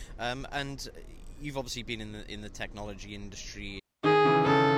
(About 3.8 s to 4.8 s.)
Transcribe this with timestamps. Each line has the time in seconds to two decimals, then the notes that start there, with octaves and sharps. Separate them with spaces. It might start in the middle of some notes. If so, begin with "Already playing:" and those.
4.04 D#3 G#4
4.25 C#3 E3
4.46 C#3 A4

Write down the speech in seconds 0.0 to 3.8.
um, and you've obviously been in the in the technology industry